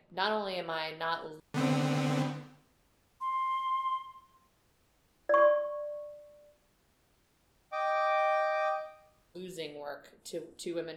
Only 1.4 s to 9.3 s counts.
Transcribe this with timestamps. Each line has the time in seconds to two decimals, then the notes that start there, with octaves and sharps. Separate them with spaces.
1.54 D3 B3 C4
3.21 C6
5.29 D5 C#6
7.72 D#5 G5 D6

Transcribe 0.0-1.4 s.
not only am i not